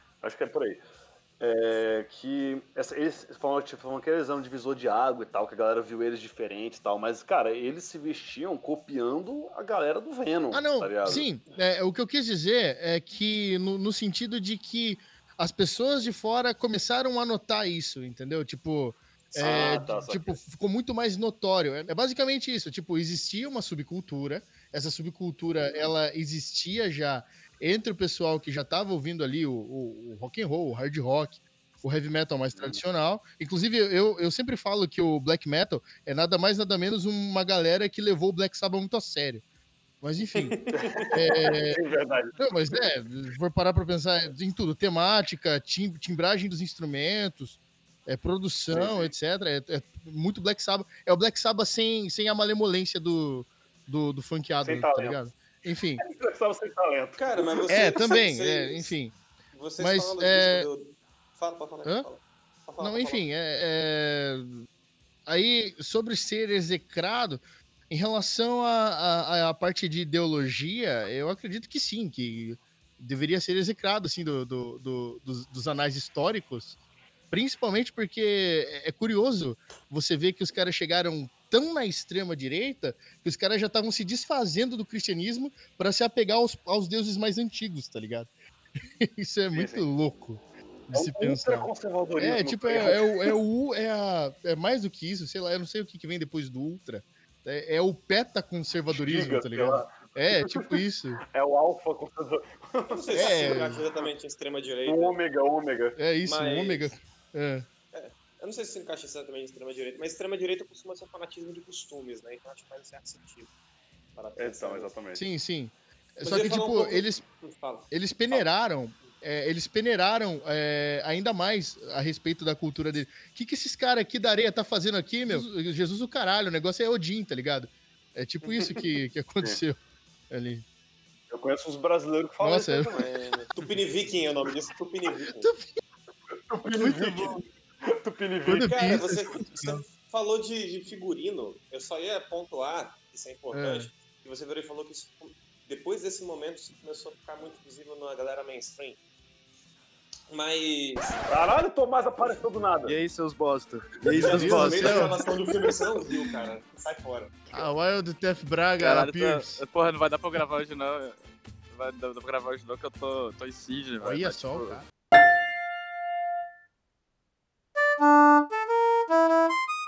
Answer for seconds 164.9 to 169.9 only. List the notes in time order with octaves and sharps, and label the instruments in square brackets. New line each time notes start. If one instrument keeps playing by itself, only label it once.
[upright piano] F5 A6
[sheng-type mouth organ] D5
D4
A4
A#4
E4
E4
C6
D#6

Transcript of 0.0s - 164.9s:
Acho que é por aí. É, que essa, eles falam, tipo, falam que eles eram divisor de água e tal, que a galera viu eles diferentes e tal, mas, cara, eles se vestiam copiando a galera do Venom. Ah, não. tá? Sim, é, o que eu quis dizer é que, no, no sentido de que as pessoas de fora começaram a notar isso, entendeu? Tipo, é, Ah, tá, tipo, ficou muito mais notório. É, é basicamente isso. Tipo, existia uma subcultura. Essa subcultura, ela existia já entre o pessoal que já estava ouvindo ali o, o, o rock and roll, o hard rock, o heavy metal mais tradicional. Inclusive, eu, eu sempre falo que o black metal é nada mais nada menos uma galera que levou o Black Sabbath muito a sério. Mas enfim. é, É verdade. não, mas é, se for parar pra pensar em tudo, temática, tim- timbragem dos instrumentos, é, produção, etc. É, é muito Black Sabbath. É o Black Sabbath sem, sem a malemolência do, do, do funkeado, Sem tá talento. ligado? Enfim. Estava sem talento. Cara, mas você. É, também, vocês- é, enfim. Vocês Mas, falando é- disso do... Fala, pode falar. Hã? Fala. Não, enfim, é, é- aí sobre ser execrado, em relação à parte de ideologia, eu acredito que sim, que deveria ser execrado assim do, do- do- dos, dos anais históricos, principalmente porque é é curioso você ver que os caras chegaram tão na extrema direita que os caras já estavam se desfazendo do cristianismo para se apegar aos, aos deuses mais antigos, tá ligado? Isso é muito louco de É se um pensar. É, tipo, é, é o, é o é, a, é mais do que isso, sei lá, eu não sei o que, que vem depois do ultra. É, é o peta-conservadorismo, Giga, tá ligado? lá. É, tipo isso. É o alfa conservador. Eu não sei se É. se encaixa exatamente em extrema-direita. O ômega, ômega. É isso, Mas- o ômega. É. Eu não sei se se encaixa exatamente em extrema-direita, mas extrema-direita costuma ser um fanatismo de costumes, né? Então acho que faz um certo sentido. Para Então, exatamente. Sim, sim. Mas Só que, falar um tipo, pouco- eles, Fala. eles peneiraram. É, eles peneiraram é, ainda mais a respeito da cultura dele. O que, que esses caras aqui da areia tá fazendo aqui, meu? Jesus, Jesus o caralho, o negócio é Odin, tá ligado? É tipo isso que, que aconteceu ali. Eu conheço uns brasileiros que falam Nossa, isso aí também. É, Tupini Viking é o nome disso, Tupini Viking. Muito bom. Tupinivi. Quando Cara, você, você falou de, de figurino, eu só ia pontuar, isso é importante, que você virou e falou que isso, depois desse momento isso começou a ficar muito visível na galera mainstream. Mas. Caralho, Tomás apareceu do nada. E aí, seus bosta? E aí, seus viu no bosta? meio da gravação do filme você não viu, cara. Sai fora. A Wild Death Braga, Caralho, Pierce. tá- porra, não vai dar pra eu gravar hoje não. Não Vai dar pra gravar hoje não, que eu tô, tô em Sidney, velho. Olha Mas, só, tipo, cara.